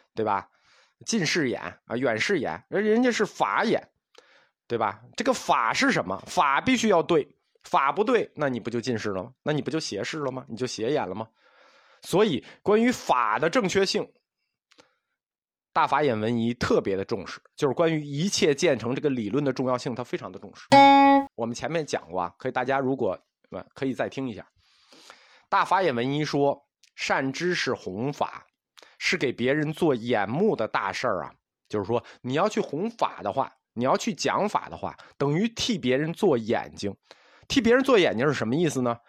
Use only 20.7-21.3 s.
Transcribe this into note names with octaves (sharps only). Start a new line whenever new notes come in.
C#4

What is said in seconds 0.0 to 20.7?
对吧？近视眼啊，远视眼，人人家是法眼，对吧？这个法是什么？法必须要对，法不对，那你不就近视了吗？那你不就斜视了吗？你就斜眼了吗？所以，关于法的正确性。大法眼文仪特别的重视，就是关于一切建成这个理论的重要性，他非常的重视。